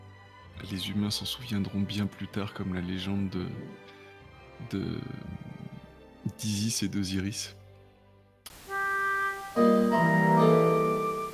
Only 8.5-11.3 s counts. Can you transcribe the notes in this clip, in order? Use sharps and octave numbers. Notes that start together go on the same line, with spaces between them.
G4
A#2 G3 D#5
E3 G3 A#3 E4 A#5 C6
D#4 G#4 A4 D6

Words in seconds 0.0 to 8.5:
les humains s'en souviendront bien plus tard comme la légende de de- d'Isis et d'Osiris.